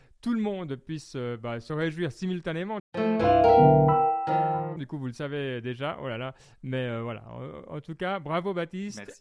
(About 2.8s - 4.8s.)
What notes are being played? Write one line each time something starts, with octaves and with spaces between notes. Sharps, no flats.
F3 A3
C2 G2 E3 E4 F4 F5
A#4 E5 G5
B1 D3 B3
B5 E6
D#3 F3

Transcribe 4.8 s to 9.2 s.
Du coup, vous le savez déjà. Oh là là. Mais voilà. En, tout cas, bravo Baptiste.